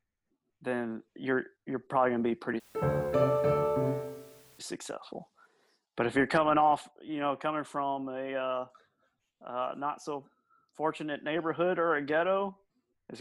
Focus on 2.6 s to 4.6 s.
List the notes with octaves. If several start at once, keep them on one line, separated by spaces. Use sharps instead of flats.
A4
D2 C5
C3 A4 D5
D2 A4 D5
C3